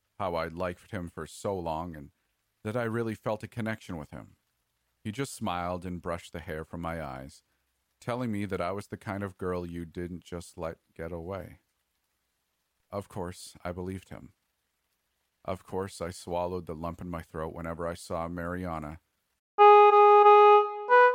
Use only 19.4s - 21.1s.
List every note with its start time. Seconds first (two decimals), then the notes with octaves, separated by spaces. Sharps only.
19.59 G#4
19.91 G#4
20.24 G#4
20.90 B4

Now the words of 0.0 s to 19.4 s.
how I'd liked him for so long, and that I really felt a connection with him. He just smiled and brushed the hair from my eyes, telling me that I was the kind of girl you didn't just let get away. Of course, I believed him. Of course, I swallowed the lump in my throat whenever I saw Mariana